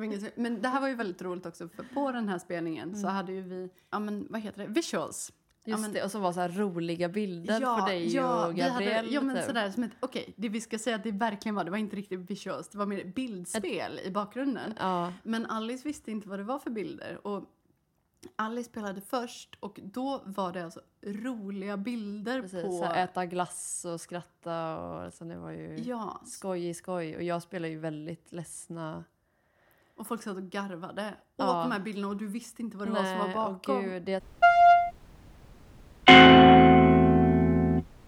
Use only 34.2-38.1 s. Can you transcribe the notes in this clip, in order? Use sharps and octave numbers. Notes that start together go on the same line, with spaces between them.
F5
E2 A3 C4 F#4 C5 F#5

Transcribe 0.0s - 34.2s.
var inget, men det här var ju väldigt roligt också för på den här spelningen så hade ju vi, ja men vad heter det, visuals. Mm. Just ja, men, det, och så var så här roliga bilder på dig ja, och hade- Gabriel. Ja men typ. sådär som ett, okej, det vi ska säga att det verkligen var, det var inte riktigt visuals, det var mer bildspel i bakgrunden. Ja, Men Alice visste inte vad det var för bilder. Och Alice spelade först och då var det alltså roliga bilder precis. på... Här, äta glass och skratta och så det var ju Ja, skoj i skoj. Och jag spelar ju väldigt ledsna. och folk satt och garvade Ja. åt de här bilderna och du visste inte vad det var som var bakom. gud, det har